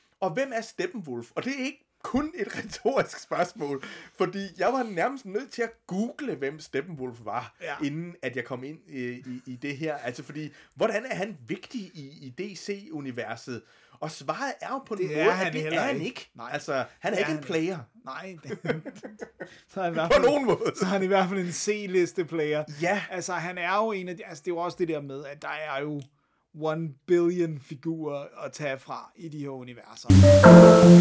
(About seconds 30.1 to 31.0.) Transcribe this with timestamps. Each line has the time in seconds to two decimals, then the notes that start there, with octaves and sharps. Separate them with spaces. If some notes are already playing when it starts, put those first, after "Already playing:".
Already playing: G2
30.23 D5
30.43 F3 A3 E4 A#4 C5
30.63 A4
30.83 F3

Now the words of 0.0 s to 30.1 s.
Og hvem er Steppenwolf? Og det er ikke kun et retorisk spørgsmål, fordi jeg var nærmest nødt til at google, hvem Steppenwolf var, Ja. ja. inden at jeg kom ind i, i, i det her. Altså fordi, hvordan er han vigtig i, i DC-universet? Og svaret er jo på en Det måde, er han at det er han ikke. ikke. Nej. Altså, han er Det ikke en player. Nej. så er han i hvert På fald, nogen måde. så er han i hvert fald en C-liste player. Ja. Altså, han er jo en af de, altså, det er jo også det der med, at der er jo one billion figurer at tage fra i de her universer.